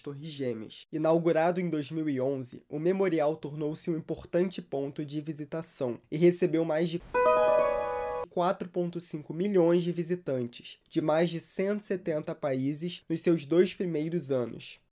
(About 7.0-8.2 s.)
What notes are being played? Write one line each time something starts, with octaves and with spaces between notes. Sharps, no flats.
B4
D#5
G#5
D5
C#5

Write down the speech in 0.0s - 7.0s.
Torres Gêmeas. Inaugurado em 2011, o memorial tornou-se um importante ponto de visitação e recebeu mais de